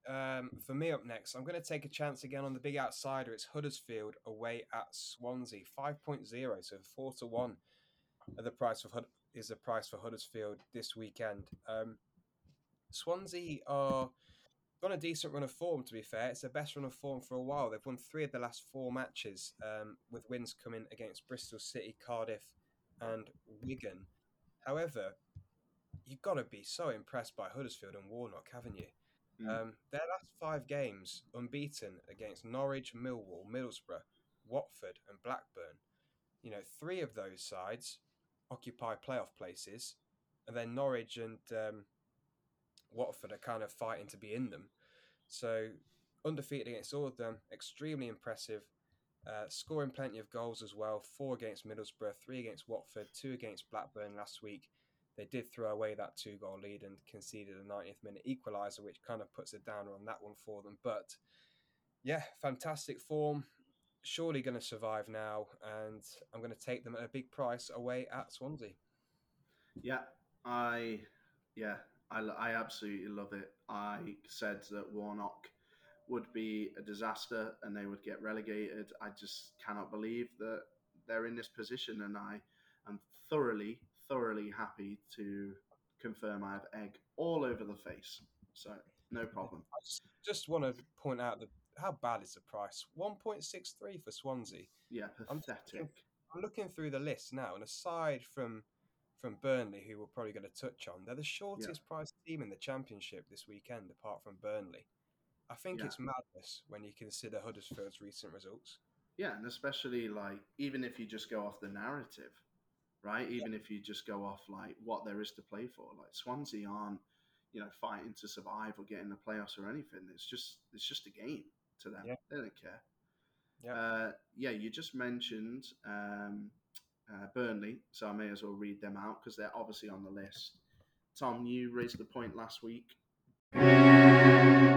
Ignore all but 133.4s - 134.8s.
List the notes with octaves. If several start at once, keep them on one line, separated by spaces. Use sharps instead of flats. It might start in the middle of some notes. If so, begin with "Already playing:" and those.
C3 C#4 F#4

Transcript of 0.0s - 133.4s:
Um, for me up next, I'm going to take a chance again on the big outsider. It's Huddersfield away at Swansea, 5.0, so 4 to 1 the price of is the price for Huddersfield this weekend. Um, Swansea are on a decent run of form, to be fair. It's the best run of form for a while. They've won three of the last four matches, um, with wins coming against Bristol City, Cardiff, and Wigan. However, you've got to be so impressed by Huddersfield and Warnock, haven't you? Mm. Um, their last five games unbeaten against Norwich, Millwall, Middlesbrough, Watford, and Blackburn. You know, three of those sides occupy playoff places, and then Norwich and um, Watford are kind of fighting to be in them. So undefeated against all of them, extremely impressive. Uh, scoring plenty of goals as well. Four against Middlesbrough, three against Watford, two against Blackburn last week. They did throw away that two goal lead and conceded a 90th minute equaliser, which kind of puts a downer on that one for them. But yeah, fantastic form. Surely going to survive now, and I'm going to take them at a big price away at Swansea. Yeah, I yeah, I, I absolutely love it. I said that Warnock would be a disaster and they would get relegated. I just cannot believe that they're in this position, and I am thoroughly, thoroughly happy to confirm I have egg all over the face. So no problem. I just, want to point out that how bad is the price? One point six three for Swansea. Yeah, pathetic. I'm looking, I'm looking through the list now, and aside from from Burnley, who we're probably going to touch on, they're the shortest yeah. price team in the Championship this weekend, apart from Burnley. I think yeah. it's madness when you consider Huddersfield's recent results. Yeah, and especially like even if you just go off the narrative, right? Even yeah. if you just go off like what there is to play for, like Swansea aren't, you know, fighting to survive or get in the playoffs or anything. It's just it's just a game to them. Yeah. They don't care. Yeah. Uh, yeah, you just mentioned um, uh, Burnley, so I may as well read them out because they're obviously on the list. Tom, you raised the point last week,